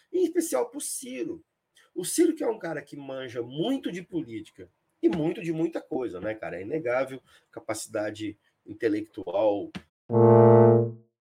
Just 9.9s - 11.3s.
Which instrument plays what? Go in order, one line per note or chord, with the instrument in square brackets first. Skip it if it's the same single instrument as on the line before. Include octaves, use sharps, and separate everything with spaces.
[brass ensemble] A#2 A3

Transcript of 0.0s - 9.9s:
em especial para o Ciro. O Ciro, que é um cara que manja muito de política e muito de muita coisa, né, cara? É inegável capacidade intelectual,